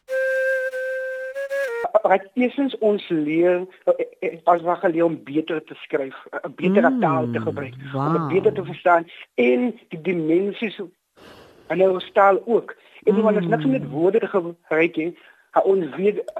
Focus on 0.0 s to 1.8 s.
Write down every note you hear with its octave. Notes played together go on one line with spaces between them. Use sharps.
C5
C5
C#5
C#5
C5
A#4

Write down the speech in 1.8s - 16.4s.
Wat eersins ons leer eh, eh, as wat geleer om beter te skryf, 'n beter mm. taal te gebruik, wow. om dit beter te verstaan en die dimensies en ons taal ook. En mm. wanneer ons net met woorde gebruik, Ha ons weet